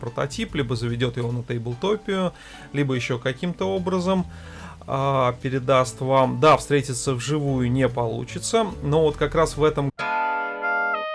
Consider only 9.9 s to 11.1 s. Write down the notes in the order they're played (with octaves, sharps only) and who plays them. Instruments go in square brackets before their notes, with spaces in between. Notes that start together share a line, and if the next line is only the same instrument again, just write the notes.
[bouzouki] G#3 B3 D4 [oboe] F5
[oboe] F5
D#5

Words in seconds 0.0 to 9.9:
прототип, либо заведет его на тейблтопию, либо еще каким-то образом э, передаст вам. Да, встретиться вживую не получится, но вот как раз в этом